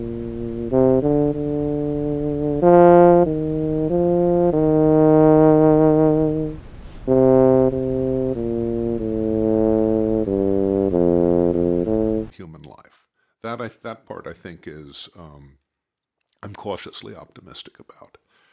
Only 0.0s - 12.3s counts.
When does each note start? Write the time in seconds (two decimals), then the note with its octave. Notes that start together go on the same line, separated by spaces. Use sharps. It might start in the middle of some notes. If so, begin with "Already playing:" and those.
Already playing: A#2
0.71 C3
1.02 D3
1.34 D3
2.62 F3
3.26 D#3
3.90 F3
4.53 D#3
7.08 C3
7.72 C3
8.35 A#2
9.00 A2
10.27 G2
10.91 F2
11.54 F2
11.86 A2